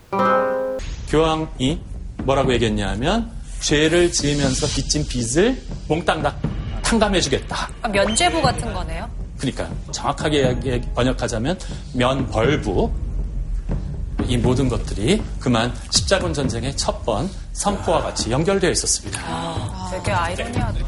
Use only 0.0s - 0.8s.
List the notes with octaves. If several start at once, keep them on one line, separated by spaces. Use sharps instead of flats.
G3
C4
G#3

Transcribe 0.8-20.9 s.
교황이 뭐라고 얘기했냐면 죄를 지으면서 빚진 빚을 몽땅 다 탕감해주겠다. 아, 면죄부 같은 거네요. 그러니까 정확하게 번역하자면 면벌부 이 모든 것들이 그만 십자군 전쟁의 첫 번 선포와 같이 연결되어 있었습니다. 되게 아이러니하다.